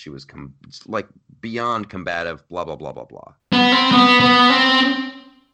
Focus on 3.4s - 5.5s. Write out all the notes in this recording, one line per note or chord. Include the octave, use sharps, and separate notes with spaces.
B3
C4
B3
B3
C4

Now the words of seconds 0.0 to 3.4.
She was com- like beyond combative blah blah blah blah blah.